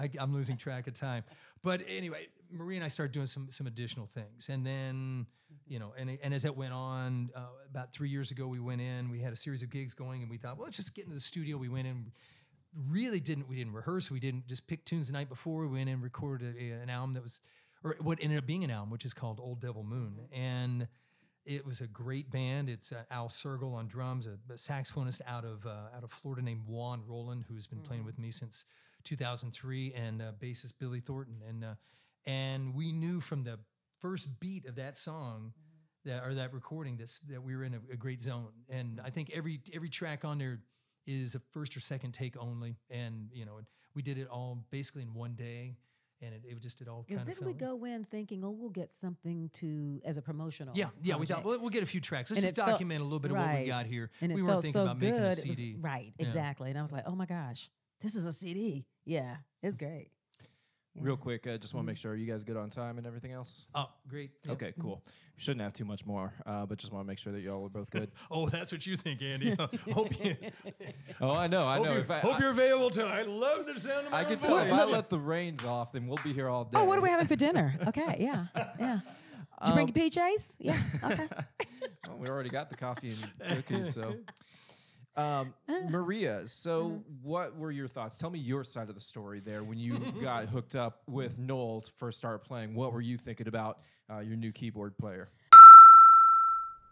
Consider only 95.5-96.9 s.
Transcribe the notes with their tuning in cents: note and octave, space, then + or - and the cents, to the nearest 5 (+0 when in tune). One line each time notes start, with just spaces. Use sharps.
E6 +25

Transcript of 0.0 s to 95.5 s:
I, I'm losing track of time. But anyway, Marie and I started doing some some additional things, and then you know, and and as that went on, uh, about three years ago, we went in. We had a series of gigs going, and we thought, well, let's just get into the studio. We went in really didn't we didn't rehearse. We didn't just pick tunes the night before. We went in and recorded a, an album that was or what ended up being an album which is called old devil moon. And it was a great band. It's uh, al sergel on drums a, a saxophonist out of uh, out of florida named juan roland who's been playing with me since 2003 and uh, bassist billy thornton. And uh, and we knew from the first beat of that song mm-hmm. that or that recording this that we were in a, a great zone and i think every every track on there is a first or second take only and you know we did it all basically in one day and it, it just it all Because kind of didn't we go in thinking, oh, we'll get something to as a promotional? yeah yeah we thought well, we'll get a few tracks let's And just it felt- document a little bit of what we got here And we weren't thinking so about good. making a It was- cd right, Yeah. exactly. And I was like, oh my gosh, this is a CD. Yeah, it's great. Real quick, I uh, just want to make sure are you guys good on time and everything else. oh great Yeah. Okay, cool. We shouldn't have too much more, uh, but just want to make sure that y'all are both good. oh that's what you think andy hope, you, oh, I know, I hope, know. you're, If I, hope I, you're available to i love the sound of my I can own tell if. I let the reins off, then we'll be here all day. Oh, what are we having for dinner? Okay, yeah, yeah. Did you bring your PJs? Yeah, okay. Well, we already got the coffee and cookies, so. Um, Maria, so what were your thoughts? Tell me your side of the story there. When you got hooked up with Noel to first start playing, what were you thinking about uh, your new keyboard player?